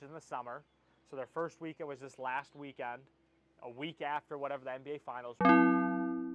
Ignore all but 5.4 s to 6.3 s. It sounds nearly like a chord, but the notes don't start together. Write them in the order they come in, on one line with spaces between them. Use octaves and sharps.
F#3 C4 E4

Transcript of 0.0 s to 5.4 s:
in the summer. So their first weekend was this last weekend, a week after whatever the NBA Finals